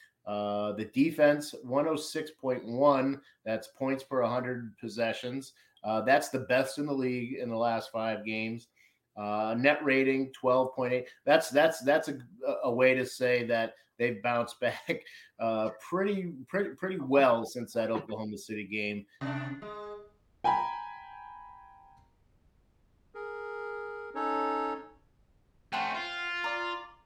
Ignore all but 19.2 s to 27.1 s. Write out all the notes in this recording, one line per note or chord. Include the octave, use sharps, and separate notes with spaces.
C3 D4
G#3
G5 G#5 A#5 B5
G#4 A#4
C#4 D#4 A4 C#5
A3 C#4 C5 F#5 G5
F4
D5 A#5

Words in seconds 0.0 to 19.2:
Uh, the defense, 106.1. That's points per 100 possessions. Uh, that's the best in the league in the last five games. Uh, net rating 12.8. That's that's that's a, a way to say that they've bounced back uh, pretty pretty pretty well since that Oklahoma City game.